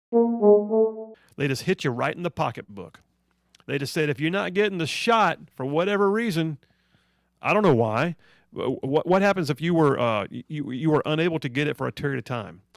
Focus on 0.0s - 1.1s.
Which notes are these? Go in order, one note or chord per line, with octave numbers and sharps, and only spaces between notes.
A#3
G#3
A3